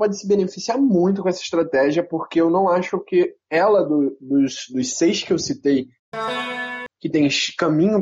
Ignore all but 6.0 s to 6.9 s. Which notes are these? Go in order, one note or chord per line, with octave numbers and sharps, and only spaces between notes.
A3
B3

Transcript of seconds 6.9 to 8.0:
que tem caminho